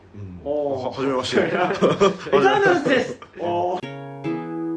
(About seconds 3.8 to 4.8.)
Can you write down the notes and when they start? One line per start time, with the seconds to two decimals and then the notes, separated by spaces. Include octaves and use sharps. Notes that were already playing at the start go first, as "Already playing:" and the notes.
3.83 C#3 A#4 C#5
4.24 E3 B3 E4 G#4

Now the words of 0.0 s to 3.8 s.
うん。おー。ははじめまして「エターナルズです」おー。